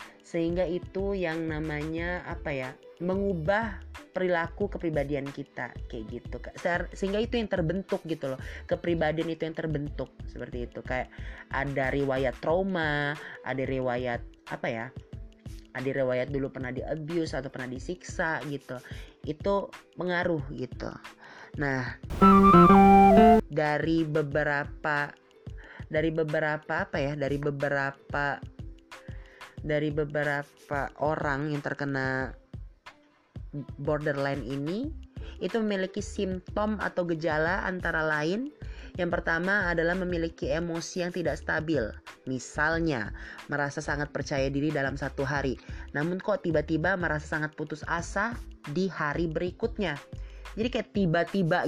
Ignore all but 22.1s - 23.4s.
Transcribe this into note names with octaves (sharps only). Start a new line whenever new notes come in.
G3 E6
D6
D6
F3 E6
D6
G3
G5
E5
A3 F5